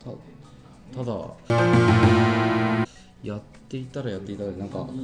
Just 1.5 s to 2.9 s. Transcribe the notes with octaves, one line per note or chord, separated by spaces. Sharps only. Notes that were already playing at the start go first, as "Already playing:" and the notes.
Already playing: A#2 D5
F3
A#2
A2
A2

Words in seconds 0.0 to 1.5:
たただ